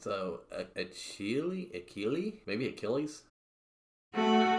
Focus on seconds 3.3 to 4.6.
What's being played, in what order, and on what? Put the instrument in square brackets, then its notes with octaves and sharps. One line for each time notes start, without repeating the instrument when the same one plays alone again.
[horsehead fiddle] A3 [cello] F#4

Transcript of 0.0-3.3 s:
So, Achille, Achille, maybe Achilles?